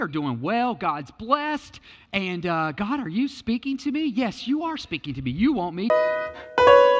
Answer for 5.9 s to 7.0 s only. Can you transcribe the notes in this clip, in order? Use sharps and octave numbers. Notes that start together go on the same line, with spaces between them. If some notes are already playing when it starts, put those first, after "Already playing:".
Already playing: B4 D#5
B4
C#5